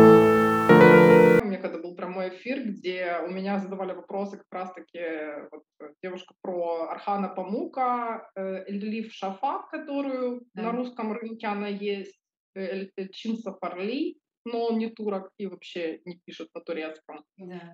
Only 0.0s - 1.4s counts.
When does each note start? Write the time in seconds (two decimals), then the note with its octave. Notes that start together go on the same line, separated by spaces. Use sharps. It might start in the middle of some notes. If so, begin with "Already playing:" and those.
Already playing: A2 E3 A3 A4
0.69 D3 F3 A3 A#4
0.81 B4
0.94 A#4
1.10 A#4